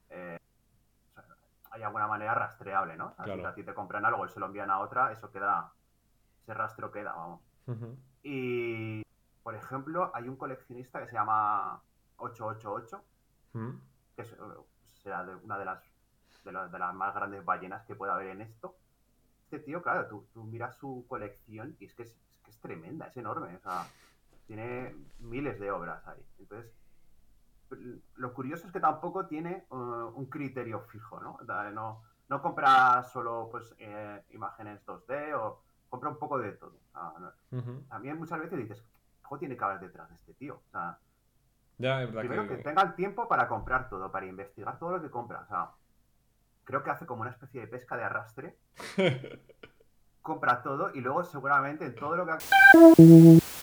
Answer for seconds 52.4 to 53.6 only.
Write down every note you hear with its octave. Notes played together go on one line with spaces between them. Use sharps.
G5
E4
E3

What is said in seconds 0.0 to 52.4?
eh, hay alguna manera rastreable, ¿no? O sea, Claro. Si a ti te compran algo y se lo envían a otra, eso queda, ese rastro queda, vamos. Ujú. Y, por ejemplo, hay un coleccionista que se llama 888, ¿Mm? que es, será de una de las, de, las, de las más grandes ballenas que puede haber en esto. Este tío, claro, tú, tú miras su colección y es que es, es que es tremenda, es enorme. O sea, tiene miles de obras ahí. Entonces, lo curioso es que tampoco tiene uh, un criterio fijo, ¿no? No, no compra solo pues, eh, imágenes 2D o compra un poco de todo. Ujú. también muchas veces dices, ¿cómo tiene que haber detrás de este tío? O sea, Ya, es verdad Primero que... que tengan tiempo para comprar todo, para investigar todo lo que compra. O sea, creo que hace como una especie de pesca de arrastre. compra todo y luego seguramente en todo lo que ha